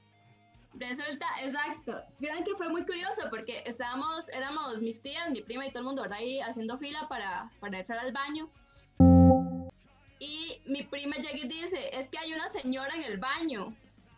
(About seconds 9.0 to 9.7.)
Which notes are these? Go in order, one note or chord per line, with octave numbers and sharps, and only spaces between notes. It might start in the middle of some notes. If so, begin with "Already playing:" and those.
Already playing: F2 F3 C4